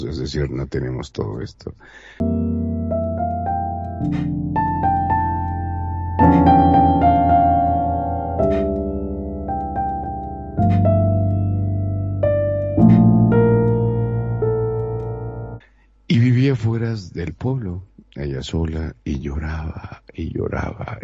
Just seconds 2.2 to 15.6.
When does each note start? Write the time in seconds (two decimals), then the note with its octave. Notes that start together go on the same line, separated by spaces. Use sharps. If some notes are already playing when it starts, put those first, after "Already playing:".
Already playing: F2 E3 G3 A#3 E5
2.91 E5
3.18 F5
3.46 G5
4.00 F1 F2 D3
4.56 A5
4.83 G5
5.10 A5
6.19 E2 D3 F3 C#4 A5
6.46 G5
6.74 G5
7.02 F5
7.29 F5
8.39 C#2 C#3 G3 D4 E5
9.48 G5
9.76 G5
10.03 G5
10.57 G1 G2 F3 A3 F5
10.85 E5
12.23 D5
12.77 A#1 A2 F3 A3
13.32 A#4
14.42 A4